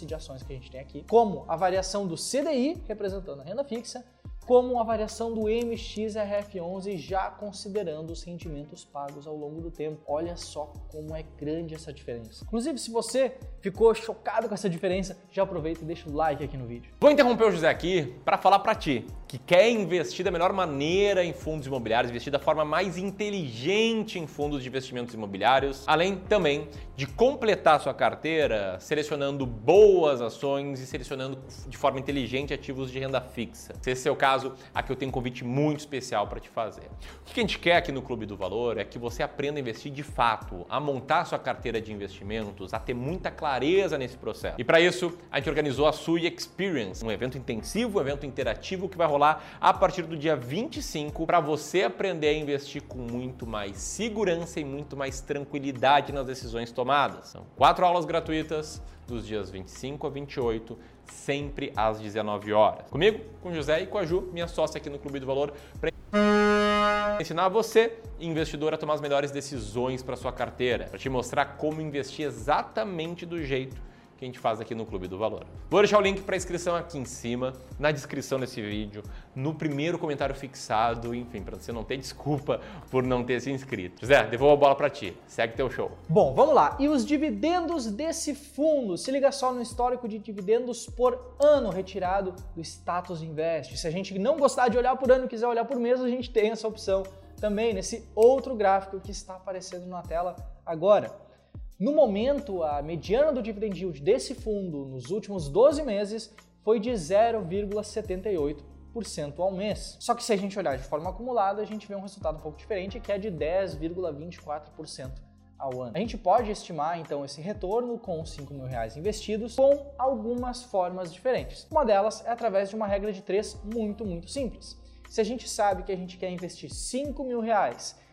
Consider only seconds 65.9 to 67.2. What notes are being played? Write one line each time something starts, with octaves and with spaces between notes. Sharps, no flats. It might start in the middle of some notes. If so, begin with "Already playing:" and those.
G#3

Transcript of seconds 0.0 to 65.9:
de ações que a gente tem aqui, como a variação do CDI, representando a renda fixa, como a variação do MXRF11 já considerando os rendimentos pagos ao longo do tempo. Olha só como é grande essa diferença. Inclusive, se você ficou chocado com essa diferença, já aproveita e deixa o like aqui no vídeo. Vou interromper o José aqui para falar para ti que quer investir da melhor maneira em fundos imobiliários, investir da forma mais inteligente em fundos de investimentos imobiliários, além também de completar sua carteira selecionando boas ações e selecionando de forma inteligente ativos de renda fixa. Se esse é o caso, aqui eu tenho um convite muito especial para te fazer. O que a gente quer aqui no Clube do Valor é que você aprenda a investir de fato, a montar sua carteira de investimentos, a ter muita clareza nesse processo. E para isso, a gente organizou a Sui Experience, um evento intensivo, um evento interativo que vai rolar a partir do dia 25 para você aprender a investir com muito mais segurança e muito mais tranquilidade nas decisões tomadas. São quatro aulas gratuitas dos dias 25 a 28, sempre às 19 horas. Comigo, com José e com a Ju, minha sócia aqui no Clube do Valor, para